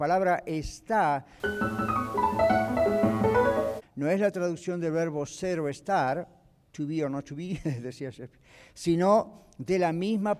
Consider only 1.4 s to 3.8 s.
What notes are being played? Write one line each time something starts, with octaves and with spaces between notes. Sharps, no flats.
G#3 F#6
A2 E6
A2 E6
D#6
B3 C#6
G#3 B5
A5
A2
E5
A2 F#5
B3
E5
G#3
A2
A2 A4
B3 B4
C#5
A3 D#5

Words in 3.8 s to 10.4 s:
no es la traducción del verbo ser o estar, to be or not to be, decía sino de la misma